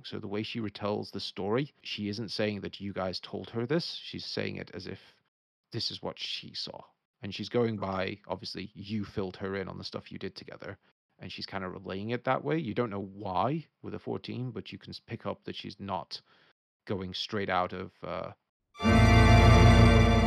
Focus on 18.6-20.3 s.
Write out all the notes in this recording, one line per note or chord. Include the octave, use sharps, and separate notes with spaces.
A1 F2 A#2 A3 F5 D6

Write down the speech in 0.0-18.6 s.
So the way she retells the story, she isn't saying that you guys told her this. She's saying it as if this is what she saw. And she's going by, obviously, you filled her in on the stuff you did together. And she's kind of relaying it that way. You don't know why with a 14, but you can pick up that she's not going straight out of, uh,